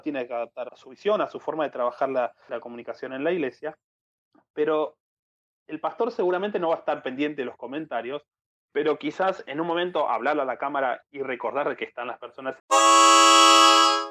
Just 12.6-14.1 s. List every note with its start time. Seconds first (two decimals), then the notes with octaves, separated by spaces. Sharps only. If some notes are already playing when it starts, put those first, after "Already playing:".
12.72 E4 G#4 C#5